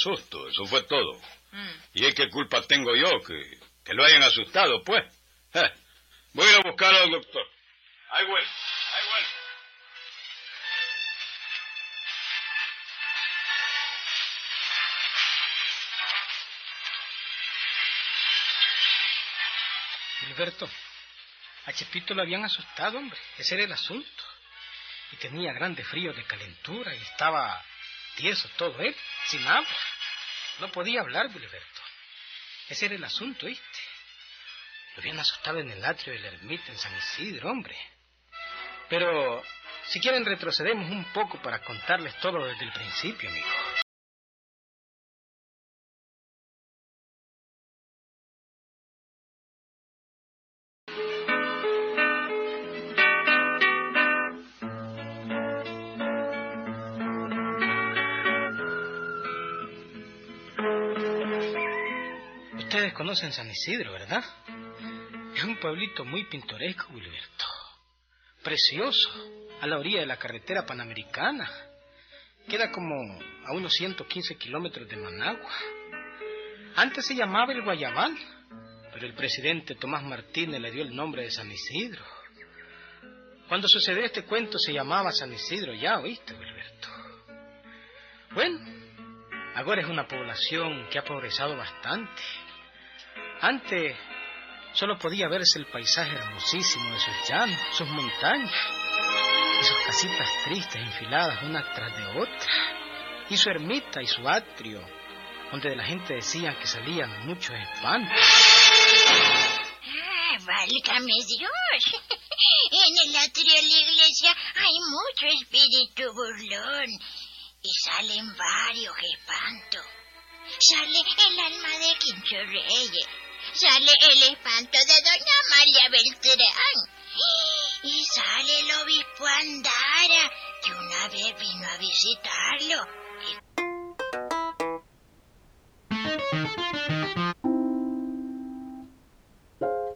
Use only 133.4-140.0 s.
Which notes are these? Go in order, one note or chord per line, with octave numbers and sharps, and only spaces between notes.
F4
C5
B2
E4
E3
A3
D#4
C#5
D#3
A4
F4
D4
D#3
G4
F3
C4 D#4 E4
G#4 C5 F5